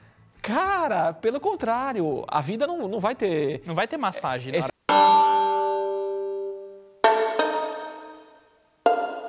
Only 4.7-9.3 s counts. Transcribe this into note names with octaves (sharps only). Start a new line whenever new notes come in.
G3 D4
A3
D#4
F5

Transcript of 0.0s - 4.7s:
Cara, pelo contrário, a vida não, não vai ter Não vai ter massagem na esse